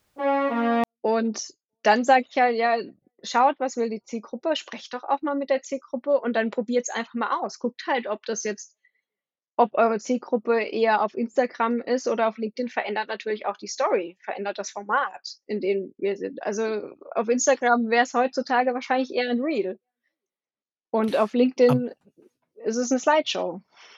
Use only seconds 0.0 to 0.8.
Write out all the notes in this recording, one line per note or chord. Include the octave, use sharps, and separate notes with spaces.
C#4
A#3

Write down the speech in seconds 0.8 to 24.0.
und dann sage ich halt: „Ja, schaut, was will die Zielgruppe, sprecht doch auch mal mit der Zielgruppe und dann probiert's einfach mal aus. Guckt halt, ob das jetzt ob eure Zielgruppe eher auf Instagram ist oder auf LinkedIn, verändert natürlich auch die Story, verändert das Format, in dem wir sind. Also, auf Instagram wäre es heutzutage wahrscheinlich eher ein Reel. Und auf Ab LinkedIn ist es 'ne Slideshow,